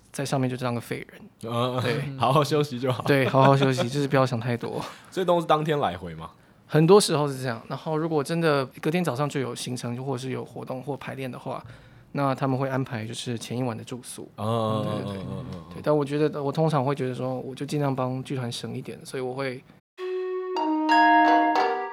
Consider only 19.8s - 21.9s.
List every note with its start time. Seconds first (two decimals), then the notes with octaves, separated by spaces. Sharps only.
19.98 F#4
20.56 D#4 A#5
20.89 G#3 F5 A#5 G#6
21.25 C#3 F#4 B4
21.55 B3 G4 G#4 A#4